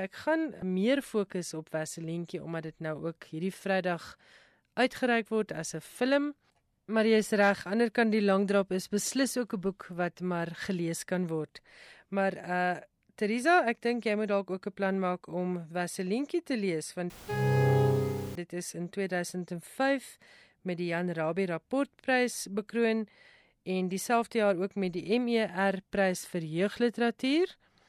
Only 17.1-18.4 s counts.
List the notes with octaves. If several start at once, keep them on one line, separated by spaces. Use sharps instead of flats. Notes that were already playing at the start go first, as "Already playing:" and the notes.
G2 C3 G#4